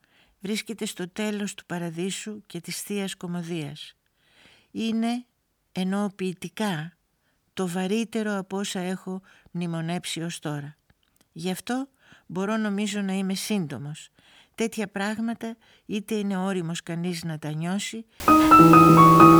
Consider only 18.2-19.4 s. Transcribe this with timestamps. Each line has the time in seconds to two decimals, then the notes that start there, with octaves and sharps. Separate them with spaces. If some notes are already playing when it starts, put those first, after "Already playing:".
18.28 D#4 D#6
18.51 E6
18.59 E3
18.73 D#6
18.89 E3
18.97 C#6
19.20 E3 D#6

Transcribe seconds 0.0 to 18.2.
Βρίσκεται στο τέλος του παραδείσου και της θείας Κομμωδίας. Είναι, ενώ ποιητικά, το βαρύτερο από όσα έχω μνημονέψει ως τώρα. Γι' αυτό μπορώ νομίζω να είμαι σύντομος. Τέτοια πράγματα είτε είναι όριμος κανείς να τα νιώσει